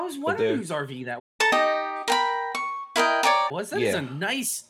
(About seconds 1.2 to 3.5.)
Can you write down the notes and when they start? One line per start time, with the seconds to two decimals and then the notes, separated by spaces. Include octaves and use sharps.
1.40 A4 A5 A#5
1.52 D#4 G4 D#5
2.08 A#4 G5 B5
2.55 C#6
2.96 E4 A#4 D#5 G5
3.23 C#5 D5 G5 A#5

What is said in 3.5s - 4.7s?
was. That is Yeah. a nice.